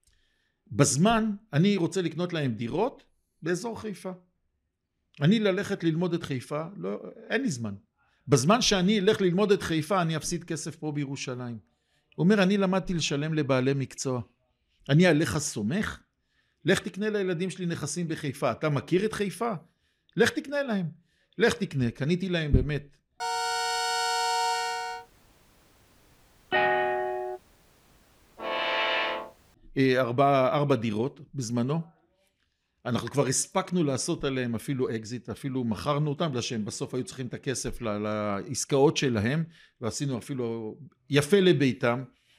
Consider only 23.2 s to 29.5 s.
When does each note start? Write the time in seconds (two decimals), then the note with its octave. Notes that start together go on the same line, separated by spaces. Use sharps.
23.21 A#4 F#5
26.52 F#4 D#5 G#5
28.40 B2 D3 F3 A3 C4 E4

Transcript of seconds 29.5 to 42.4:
אה, ארבע, ארבע דירות בזמנו. אנחנו כבר הספקנו לעשות עליהם אפילו אקזיט, אפילו מכרנו אותם, בגלל שהם בסוף היו צריכים את הכסף לעסקאות שלהם, ועשינו אפילו יפה לביתם.